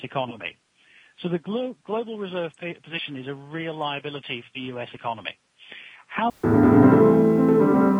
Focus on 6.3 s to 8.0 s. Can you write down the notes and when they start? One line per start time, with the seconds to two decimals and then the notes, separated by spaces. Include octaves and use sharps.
6.43 E2 A2
6.53 G2
6.63 E2 A2
6.72 G2 C3
6.82 G3 C4
6.92 E3 A3
7.38 C4
7.48 A3
7.59 D3 G3
7.74 G3 C4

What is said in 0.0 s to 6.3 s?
economy. So the glo- global reserve position is a real liability for the US economy. How